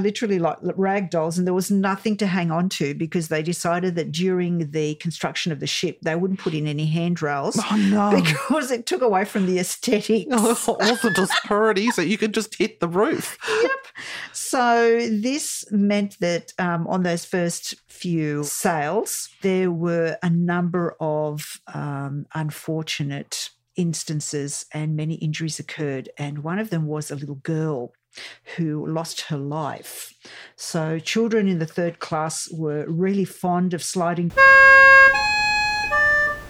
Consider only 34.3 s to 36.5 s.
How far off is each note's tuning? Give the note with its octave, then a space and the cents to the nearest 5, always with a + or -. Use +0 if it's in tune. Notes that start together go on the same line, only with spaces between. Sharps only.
C#5 -45
G#5 +20
D5 +10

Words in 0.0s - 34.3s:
literally like rag dolls, and there was nothing to hang on to because they decided that during the construction of the ship, they wouldn't put in any handrails Oh, no. because it took away from the aesthetics. Orthodoxity, so you could just hit the roof. Yep. So this meant that um, on those first few sails, there were a number of um, unfortunate instances and many injuries occurred. And one of them was a little girl who lost her life. So children in the third class were really fond of sliding